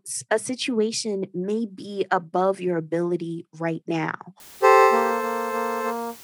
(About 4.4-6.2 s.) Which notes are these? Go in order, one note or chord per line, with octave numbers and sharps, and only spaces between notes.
G4 A4 C5
A#3
A#3
A#3
A#3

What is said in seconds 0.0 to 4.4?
a situation may be above your ability right now,